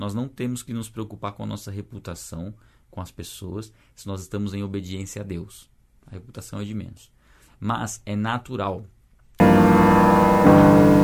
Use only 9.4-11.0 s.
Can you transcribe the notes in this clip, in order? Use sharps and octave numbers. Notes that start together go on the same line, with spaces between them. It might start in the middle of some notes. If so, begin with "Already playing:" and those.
Already playing: A1 G2 F3 A#3
A1 G2 D3